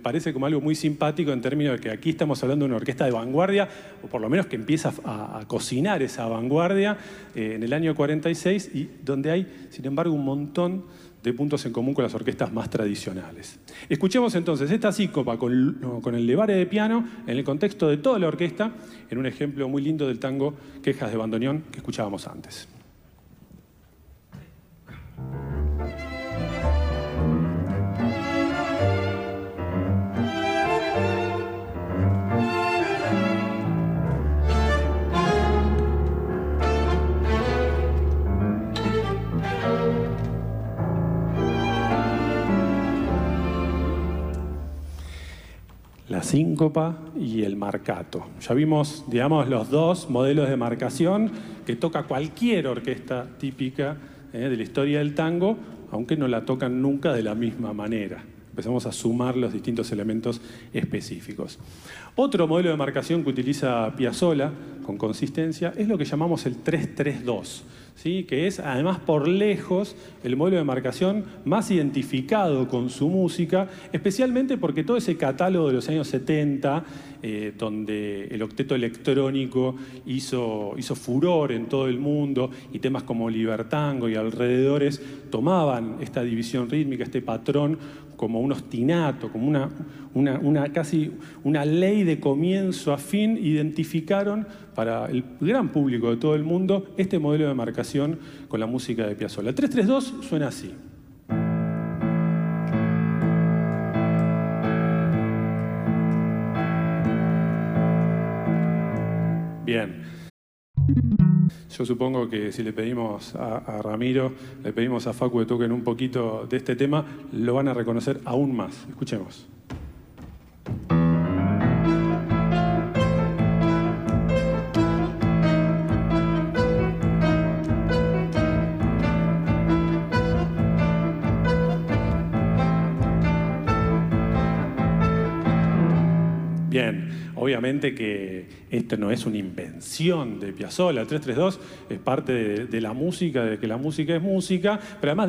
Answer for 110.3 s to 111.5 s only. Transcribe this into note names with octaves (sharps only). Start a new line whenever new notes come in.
F#2 C#3
C#4
B3
A#3
G#3
D#3 F#3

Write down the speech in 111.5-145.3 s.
Yo supongo que si le pedimos a, a Ramiro, le pedimos a Facu que toquen un poquito de este tema, lo van a reconocer aún más. Escuchemos. Obviamente que esto no es una invención de Piazzolla, el 332 es parte de, la música, de que la música es música, pero además